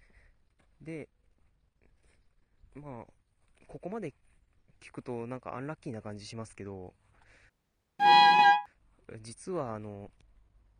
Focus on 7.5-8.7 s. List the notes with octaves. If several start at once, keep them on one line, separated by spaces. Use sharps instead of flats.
G#5 B5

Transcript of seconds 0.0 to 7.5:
で、まあ、ここまで聞くとなんかアンラッキーな感じしますけど、